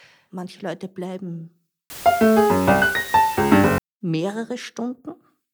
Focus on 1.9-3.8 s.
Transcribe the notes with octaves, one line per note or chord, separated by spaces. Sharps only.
F5
A3
G#4
F#2
C2
F#6
A#6
A5
C#2
G2
F#1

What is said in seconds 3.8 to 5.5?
mehrere Stunden.